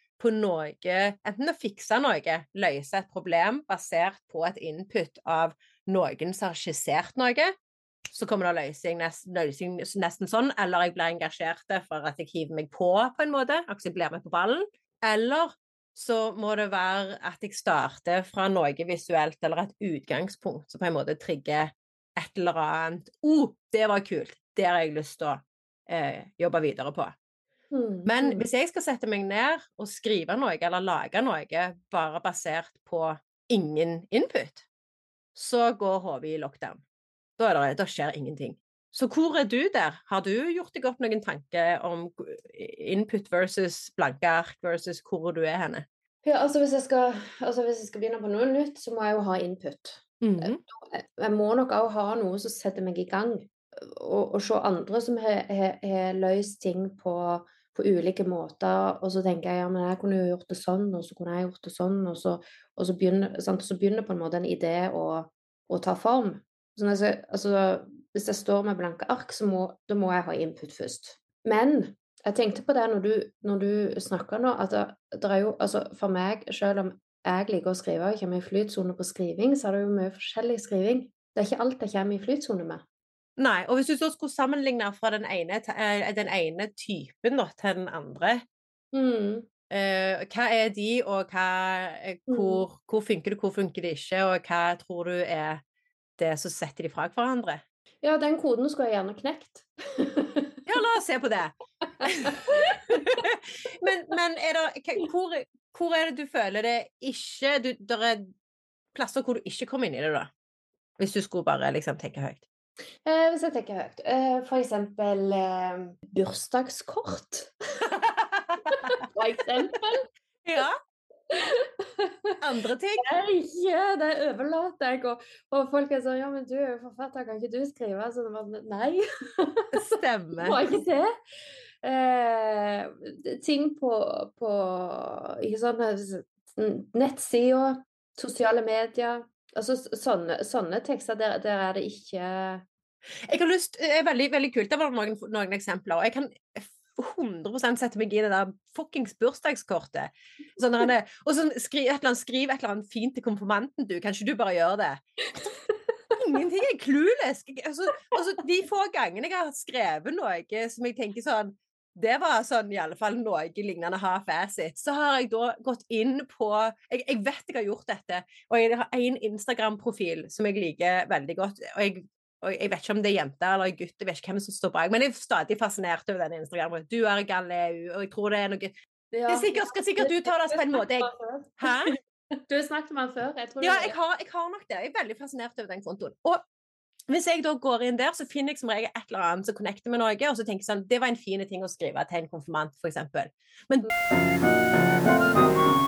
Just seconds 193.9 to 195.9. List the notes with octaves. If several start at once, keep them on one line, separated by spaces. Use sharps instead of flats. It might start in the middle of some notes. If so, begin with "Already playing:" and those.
Already playing: F5
F#2 C#3 F3
A#2 F#3 A#3 D#4 F#5
F#1 F#2 F3
A#2 A3 C4 F4 F#5
F6
C2 C3 D#3 F#3 C4 D#6
C#6
C#3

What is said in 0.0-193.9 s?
på noe, enten å fikse noe, løse et problem basert på et input av noen som har skissert noe, så kommer det løsning nesten, nesten sånn, eller jeg blir engasjert for at jeg hiver meg på på en måte, altså jeg blir med på ballen, eller så må det være at jeg starter fra noe visuelt eller et utgangspunkt som på en måte trigger et eller annet. Oh, det var kult, det har jeg lyst til å eh, jobbe videre på. Mm. Men Mm. hvis jeg skal sette meg ned og skrive noe eller lage noe bare basert på ingen input, så går hodet i lockdown. Da, det, da skjer ingenting. Så hvor er du der? Har du gjort deg opp noen tanke om input versus blanke ark versus hvor du er henne? Ja, altså hvis, jeg skal, altså hvis jeg skal begynne på noe nytt, så må jeg jo ha input. Mm Jeg- Jeg må nok òg ha noe som setter meg i gang. Og, og se andre som har løst ting på, på ulike måter, og så tenker jeg ja, men jeg kunne jo gjort det sånn, og så kunne jeg gjort det sånn, og så, og så, begynner, sant? så begynner på en måte en idé å, å ta form. Sånn altså, altså, hvis jeg står med blanke ark, så må, da må jeg ha input først. Men jeg tenkte på det når du, når du snakker nå, at det, det er jo altså For meg, selv om jeg liker å skrive og kommer i flytsone på skriving, så er det jo mye forskjellig skriving. Det er ikke alt jeg kommer i flytsone med. Nei, og hvis du så skulle sammenligne fra den ene, eh, den ene typen da, til den andre, Mm. eh, hva er de, og hva, eh, hvor, hvor funker det, hvor funker det ikke, og hva tror du er det som setter de fra hverandre? Ja, den koden skulle jeg gjerne knekt. Ja, la oss se på det. men, men er det, hvor, hvor er det du føler det ikke du, Der er plasser hvor du ikke kommer inn i det, da? Hvis du skulle bare liksom tenke høyt. Eh, hvis jeg tenker høyt. Eh, for eksempel eh, bursdagskort. For eksempel. ja. Andre ting? Ikke, det overlater jeg. Og, og folk er sånn Ja, men du er jo forfatter, kan ikke du skrive? Så det var, nei, Stemmer. må jeg ikke se. Eh, ting på, på ikke sånn nettsider, sosiale medier. Altså sånne, sånne tekster, der, der er det ikke Jeg har lyst, det er veldig, veldig kult. Det var noen, noen eksempler. Jeg kan 100% sette meg i det der fuckings bursdagskortet. Sånn og så skriv et, skriv et eller annet fint til konfirmanten, du. Kan ikke du bare gjøre det? Ingenting er clueless. Altså, altså, de få gangene jeg har skrevet noe som jeg tenker sånn det var sånn i alle fall noe lignende ha acid. Så har jeg da gått inn på Jeg, jeg vet jeg har gjort dette, og jeg har én Instagram-profil som jeg liker veldig godt. og jeg og jeg vet ikke om det er jente eller gutt, jeg vet ikke hvem som står bak, men jeg er stadig fascinert over denne Instagram. Du er Galeu, og jeg tror det er noe Det er sikkert, skal sikkert uttales på en måte jeg Hæ? Du har snakket med han før. Jeg Ja, jeg har, jeg har nok det. Jeg er veldig fascinert over den kontoen. Og hvis jeg da går inn der, så finner jeg som regel et eller annet som connecter med noe, og så tenker jeg sånn Det var en fin ting å skrive til en konfirmant, f.eks. Men Mm.